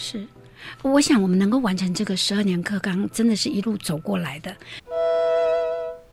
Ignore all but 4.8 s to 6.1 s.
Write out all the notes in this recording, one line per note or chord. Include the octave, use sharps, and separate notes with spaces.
B4 E5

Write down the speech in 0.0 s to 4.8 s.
是，我想我们能够完成这个十二年课纲，真的是一路走过来的。